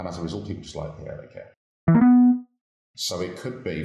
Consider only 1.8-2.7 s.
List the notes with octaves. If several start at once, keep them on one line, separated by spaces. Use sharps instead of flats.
E3
A#3
B3